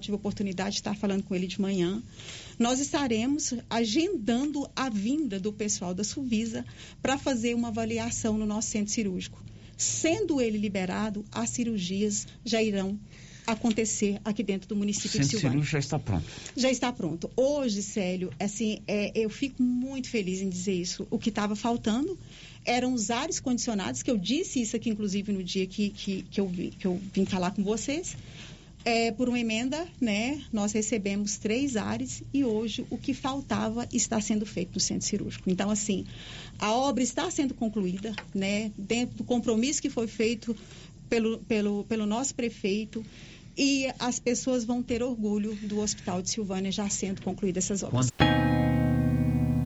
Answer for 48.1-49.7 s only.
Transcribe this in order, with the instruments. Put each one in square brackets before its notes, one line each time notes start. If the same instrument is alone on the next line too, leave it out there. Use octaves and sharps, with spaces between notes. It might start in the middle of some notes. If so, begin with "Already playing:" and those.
[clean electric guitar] D#2 B2 B3 C4 D#4 G#5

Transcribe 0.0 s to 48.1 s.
tive a oportunidade de estar falando com ele de manhã, nós estaremos agendando a vinda do pessoal da Suvisa para fazer uma avaliação no nosso centro cirúrgico. Sendo ele liberado, as cirurgias já irão acontecer aqui dentro do município Centro de Silvânia. já está pronto. Já está pronto. Hoje, Célio, assim, é, eu fico muito feliz em dizer isso. O que estava faltando eram os ares condicionados, que eu disse isso aqui, inclusive, no dia que, que, que, eu, que eu vim falar com vocês. É, por uma emenda, né, nós recebemos três ares e hoje o que faltava está sendo feito no centro cirúrgico. Então, assim, a obra está sendo concluída, né, dentro do compromisso que foi feito pelo, pelo, pelo nosso prefeito e as pessoas vão ter orgulho do Hospital de Silvânia já sendo concluídas essas obras.